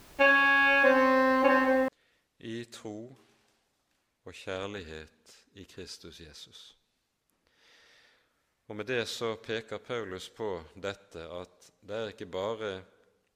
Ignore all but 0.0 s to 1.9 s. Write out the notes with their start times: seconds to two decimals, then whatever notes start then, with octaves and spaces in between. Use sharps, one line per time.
0.20 C#4
0.84 C4
1.43 C#4
1.49 C4
1.65 C4